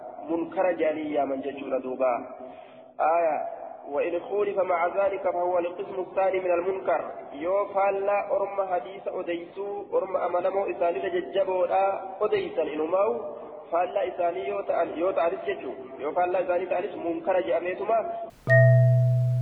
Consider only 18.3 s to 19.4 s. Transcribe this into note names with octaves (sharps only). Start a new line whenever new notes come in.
B2 E5 A#6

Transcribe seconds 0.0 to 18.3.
munkara jedhanii yaaman jechuudha duuba aayaa وإن خولف مع ذلك فهو القسم الثاني من المنكر. يو فالا أرم حديث أديسو أرم أمنمو إساني تججبو لا أديسا إنماو فالا إساني يو تعرف ججو. يو فالا إساني تعرف منكر جأميتما.